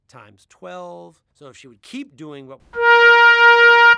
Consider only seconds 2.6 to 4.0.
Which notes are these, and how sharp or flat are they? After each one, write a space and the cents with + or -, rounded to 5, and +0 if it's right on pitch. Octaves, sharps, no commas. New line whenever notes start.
A#4 +15